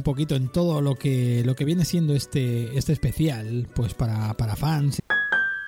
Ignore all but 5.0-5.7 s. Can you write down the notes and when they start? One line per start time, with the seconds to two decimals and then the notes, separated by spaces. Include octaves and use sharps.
5.10 G#6
5.32 G6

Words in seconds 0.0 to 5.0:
poquito en todo lo que lo que viene siendo este este especial, pues para, para fans